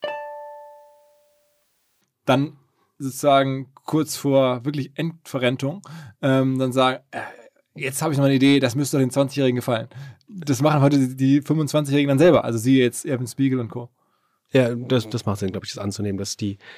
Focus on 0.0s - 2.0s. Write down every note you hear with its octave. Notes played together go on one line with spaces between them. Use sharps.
D5 A5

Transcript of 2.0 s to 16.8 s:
dann sozusagen kurz vor wirklich Endverrentung ähm, dann sagen, äh, jetzt habe ich noch eine Idee, das müsste den 20-Jährigen gefallen. Das machen heute die 25-Jährigen dann selber. Also sie jetzt Evan Spiegel und Co. Ja, das, das macht Sinn, glaube ich, das anzunehmen, dass die,